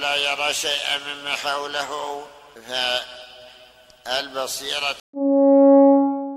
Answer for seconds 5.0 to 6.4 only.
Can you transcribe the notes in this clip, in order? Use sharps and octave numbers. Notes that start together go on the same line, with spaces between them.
C#4